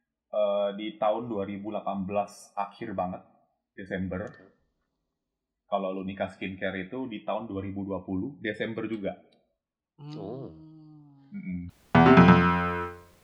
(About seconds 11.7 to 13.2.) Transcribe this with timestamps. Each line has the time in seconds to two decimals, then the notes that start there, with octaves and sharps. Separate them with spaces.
11.95 E2
12.06 C3
12.17 F2
12.28 F2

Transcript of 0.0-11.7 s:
eh, di tahun 2018 akhir banget, Desember. Kalau Lunika Skincare itu di tahun 2020, Desember juga. Oh. Hmm.